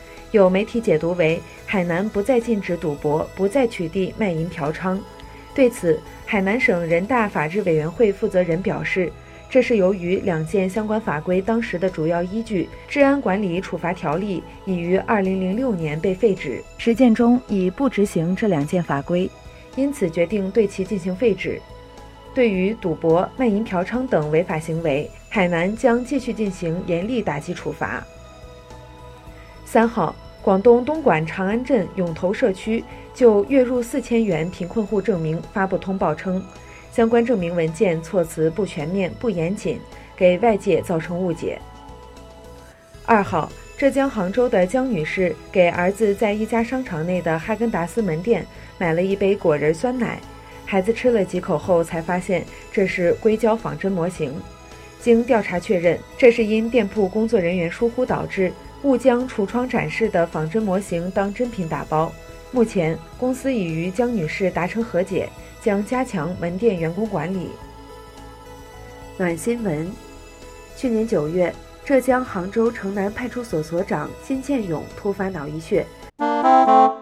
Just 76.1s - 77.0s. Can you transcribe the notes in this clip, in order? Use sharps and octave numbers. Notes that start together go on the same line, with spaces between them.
A#3 D4
C4 E4
A3 C4